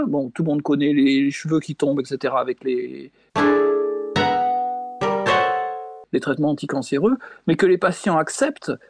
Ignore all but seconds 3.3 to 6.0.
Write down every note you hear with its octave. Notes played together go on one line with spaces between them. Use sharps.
A3 D4 E4 G#4
B3 E5 F#5 A#5
G3 A#4
A4 C5 C#5 D#5 E5 F#5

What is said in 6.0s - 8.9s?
traitements anticancéreux, mais que les patients acceptent